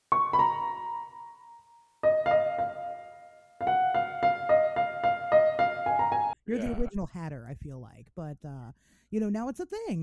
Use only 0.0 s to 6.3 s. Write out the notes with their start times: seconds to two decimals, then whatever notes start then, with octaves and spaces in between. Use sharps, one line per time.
0.12 C#6
0.33 B5
0.39 A#5
2.03 D#5
2.26 F5
2.31 D#5
2.58 F5
3.61 F5
3.67 F#5
3.95 F5
4.23 F5
4.49 D#5
4.76 F5
5.04 F5
5.32 D#5
5.59 F5
5.86 G#5
5.99 A#5
6.12 G#5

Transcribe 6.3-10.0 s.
You're yeah. the original hatter. I feel like, but uh, you know, now it's a thing.